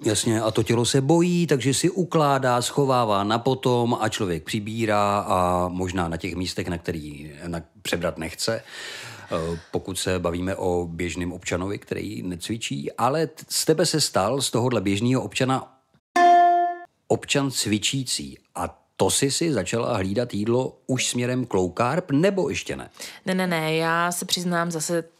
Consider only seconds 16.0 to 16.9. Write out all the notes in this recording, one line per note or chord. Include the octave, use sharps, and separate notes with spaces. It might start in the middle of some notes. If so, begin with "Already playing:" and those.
F4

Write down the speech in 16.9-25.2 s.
občan cvičící a to jsi si začala hlídat jídlo už směrem k low carb, nebo ještě ne? Ne, ne, ne, já se přiznám zase